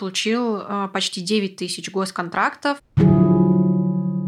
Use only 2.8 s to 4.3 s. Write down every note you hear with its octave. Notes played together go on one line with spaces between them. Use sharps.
D3 F3 F#3 E4 G#4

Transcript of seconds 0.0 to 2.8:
получил почти 9 тысяч госконтрактов